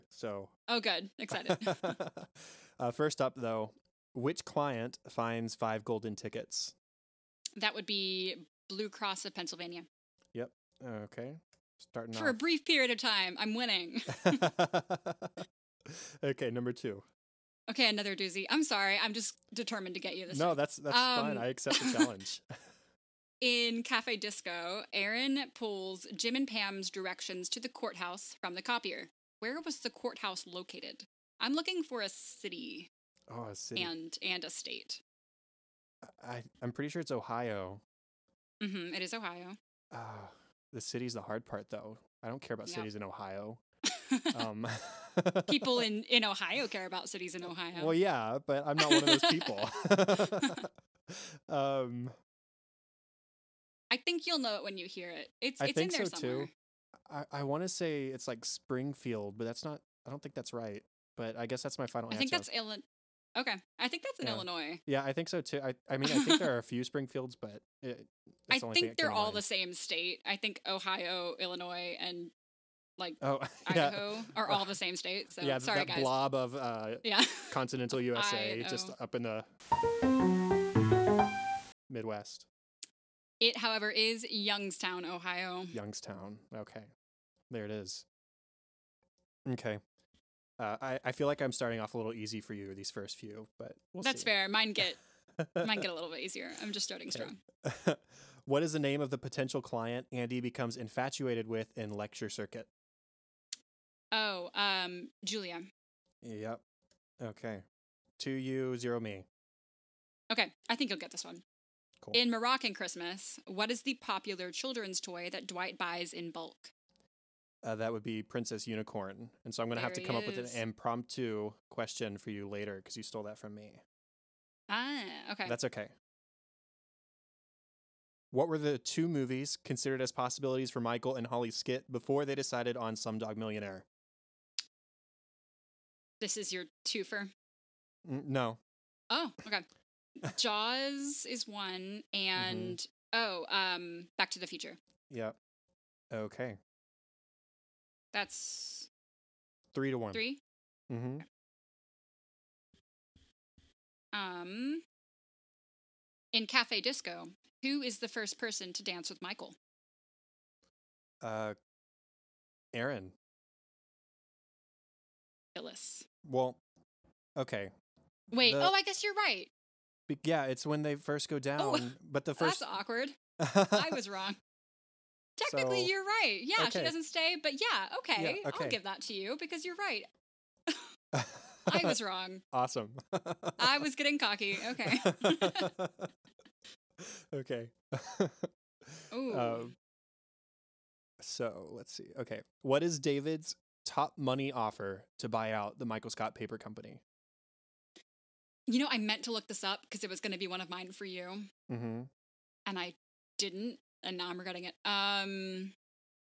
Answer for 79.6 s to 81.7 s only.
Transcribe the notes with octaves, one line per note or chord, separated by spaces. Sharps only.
A#5
A#4
C4
F#3
G4
A2
F#4
G#3
G5